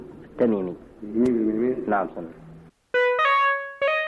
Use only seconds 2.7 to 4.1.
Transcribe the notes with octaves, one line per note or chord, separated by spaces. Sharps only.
B4
D#5
C#5
C#5
D#5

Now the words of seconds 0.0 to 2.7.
التميمي تميمي باليمين؟ نعم سنة.